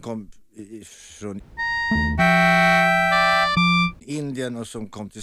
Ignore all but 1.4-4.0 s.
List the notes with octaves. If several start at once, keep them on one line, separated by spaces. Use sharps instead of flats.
A#5
D#2 A3
F3 F#4 E5 G5
D5
F3 D6